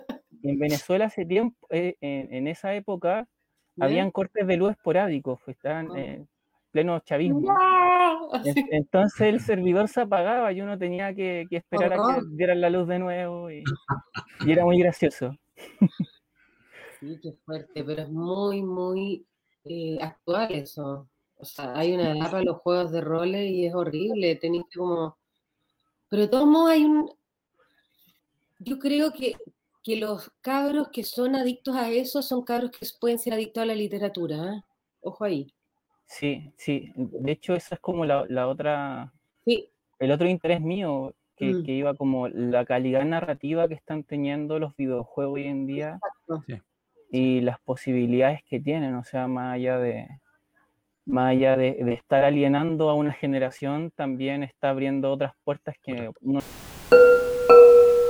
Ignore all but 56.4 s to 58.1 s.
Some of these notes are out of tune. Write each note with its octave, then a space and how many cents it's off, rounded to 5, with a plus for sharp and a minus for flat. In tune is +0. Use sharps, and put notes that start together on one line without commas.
B4 -10
B4 -45